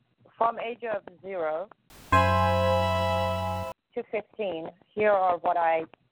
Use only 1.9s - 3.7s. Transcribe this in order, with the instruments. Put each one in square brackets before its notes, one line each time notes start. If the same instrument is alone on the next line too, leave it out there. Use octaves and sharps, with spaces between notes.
[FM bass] F#2 [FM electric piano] C5 G#5 [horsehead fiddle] E5 B5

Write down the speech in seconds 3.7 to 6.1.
to 15, here are what I